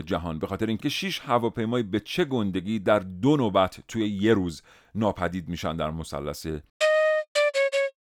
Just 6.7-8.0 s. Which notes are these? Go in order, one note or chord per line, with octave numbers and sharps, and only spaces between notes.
D#5
D5
C#5
C#5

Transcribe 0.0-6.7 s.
جهان به خاطر اینکه 6 هواپیمای به چه گندگی در دو نوبت توی یه روز ناپدید میشن در مثلث